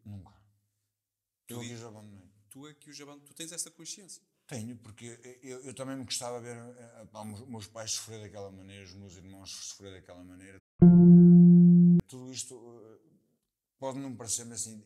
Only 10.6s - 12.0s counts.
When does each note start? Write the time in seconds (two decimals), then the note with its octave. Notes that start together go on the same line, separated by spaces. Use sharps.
10.82 F3